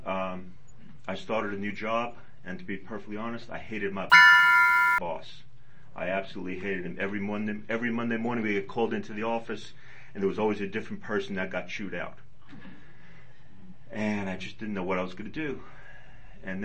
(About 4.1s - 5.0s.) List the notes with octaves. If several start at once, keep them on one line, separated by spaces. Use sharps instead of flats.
B5 F6 F#6 A6 C7 C#7